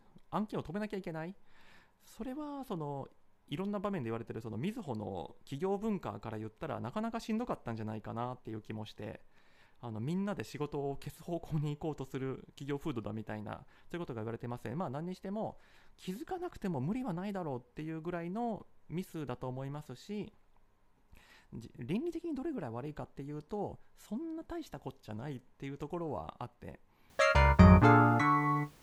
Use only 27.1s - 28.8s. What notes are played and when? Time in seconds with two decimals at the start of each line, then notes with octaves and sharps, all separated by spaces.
27.19 C#5 D#5 D6 E6 F6 C7
27.35 C#2 A#4 B4 D5 C7
27.59 G#1 F2 F#3 G#3 D#5 D7
27.81 A#2 D4 G#4 A4 F5
28.19 D3 C#6 B6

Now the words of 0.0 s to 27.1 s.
案件を止めなきゃいけない。それはそのいろんな場面で言われてるそのみずほの企業文化から言ったらなかなかしんどかったんじゃないかなっていう気もしてあのみんなで仕事を消す方向に行こうとする企業風土だみたいなそういうことが言われてますね。まあ何にしても気づかなくても無理はないだろうっていうぐらいのミスだと思いますし倫理的にどれぐらい悪いかっていうとそんな大したこっちゃないっていうところはあって